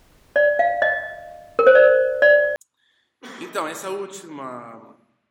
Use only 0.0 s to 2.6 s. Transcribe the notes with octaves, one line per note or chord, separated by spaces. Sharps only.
D5
F5
D#5
A#4
C5
D5
D5